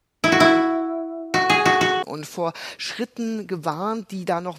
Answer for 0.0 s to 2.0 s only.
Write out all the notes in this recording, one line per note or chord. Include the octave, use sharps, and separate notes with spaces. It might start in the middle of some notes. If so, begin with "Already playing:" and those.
E4
F#4
E4
F#4
G#4
F#4
F#4